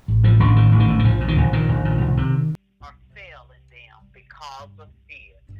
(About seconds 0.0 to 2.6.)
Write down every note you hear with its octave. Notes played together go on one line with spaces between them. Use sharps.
A1
A2 F3
A1 D3
A2 D#3
A1
D#3
A2
D#3
A#1 F3
A#2
D#3
A#1
A#2 D#3
A#1
A#2
C2
C3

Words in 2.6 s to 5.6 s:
are failing them because of fear.